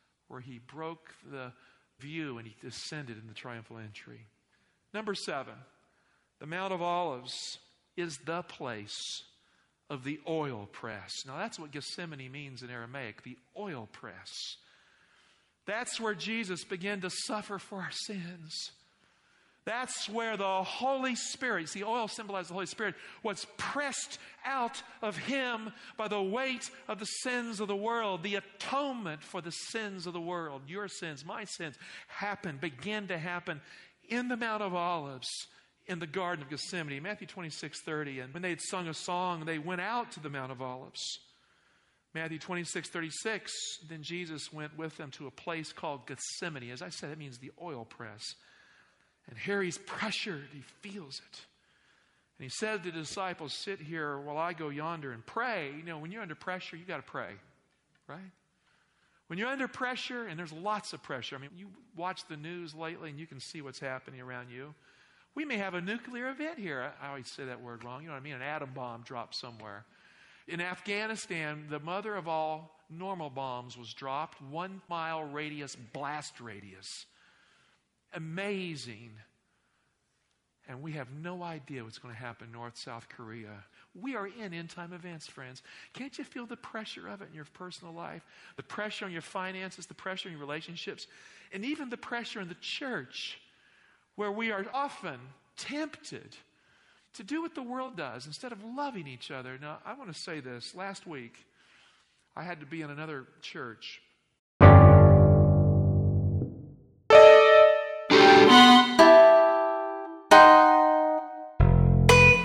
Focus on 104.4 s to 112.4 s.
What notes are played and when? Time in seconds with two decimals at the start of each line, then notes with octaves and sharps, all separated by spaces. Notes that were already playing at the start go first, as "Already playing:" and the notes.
104.61 G1 F2 D3 C#4 D4 G4
107.10 A4 D5 D#5
108.11 G3 D4 F#4 G4 A4 G5
108.50 B3 F#5 B5 C6
108.99 E4 G4 E5 A5
110.31 D#4 F#5 G5 C6
111.59 F1
112.09 B4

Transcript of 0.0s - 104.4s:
where he broke the view and he descended in the triumphal entry. Number seven, the Mount of Olives is the place of the oil press. Now, that's what Gethsemane means in Aramaic the oil press. That's where Jesus began to suffer for our sins. That's where the Holy Spirit, see, oil symbolizes the Holy Spirit, was pressed out of him by the weight of the sins of the world. The atonement for the sins of the world, your sins, my sins, happened, began to happen in the Mount of Olives in the Garden of Gethsemane, Matthew 26, 30. And when they had sung a song, they went out to the Mount of Olives. Matthew 26, 36. Then Jesus went with them to a place called Gethsemane. As I said, it means the oil press. And here he's pressured, he feels it. And he said to the disciples, Sit here while I go yonder and pray. You know, when you're under pressure, you got to pray, right? When you're under pressure, and there's lots of pressure, I mean, you watch the news lately and you can see what's happening around you. We may have a nuclear event here. I always say that word wrong. You know what I mean? An atom bomb dropped somewhere. In Afghanistan, the mother of all normal bombs was dropped, one mile radius blast radius. Amazing. and we have no idea what's going to happen North South Korea. We are in end time events, friends. Can't you feel the pressure of it in your personal life? The pressure on your finances, the pressure in your relationships, and even the pressure in the church, where we are often tempted to do what the world does instead of loving each other. Now, I want to say this. Last week, I had to be in another church,